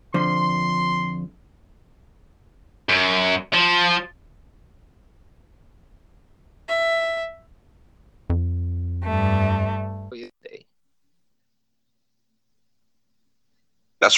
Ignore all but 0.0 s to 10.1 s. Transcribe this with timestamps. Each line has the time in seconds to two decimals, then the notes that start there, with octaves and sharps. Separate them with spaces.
0.14 F2 D3 F3 C6
2.89 F#2
3.54 F3
6.69 E5
8.30 F2
9.04 G2 A3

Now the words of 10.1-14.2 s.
is day. That's